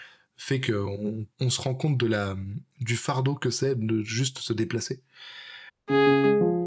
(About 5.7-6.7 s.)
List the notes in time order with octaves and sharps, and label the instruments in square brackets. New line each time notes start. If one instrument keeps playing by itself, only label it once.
[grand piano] C#3 [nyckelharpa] G#4
[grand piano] C#3
G#3
F3